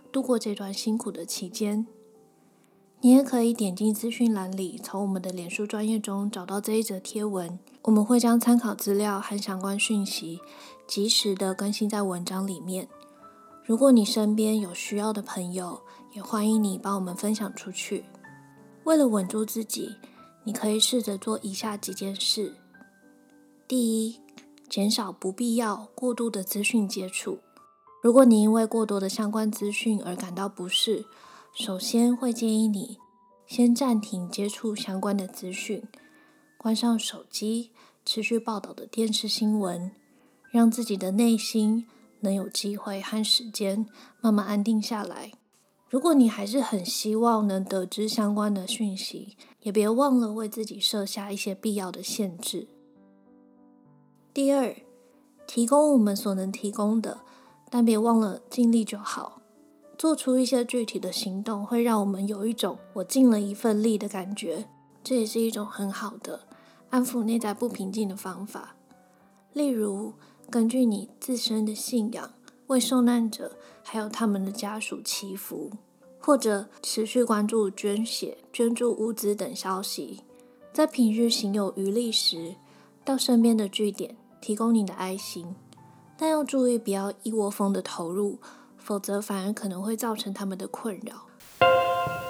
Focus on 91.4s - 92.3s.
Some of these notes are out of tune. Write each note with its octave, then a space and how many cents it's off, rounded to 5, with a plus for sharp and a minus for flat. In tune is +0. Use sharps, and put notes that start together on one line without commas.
C5 +0 F5 +0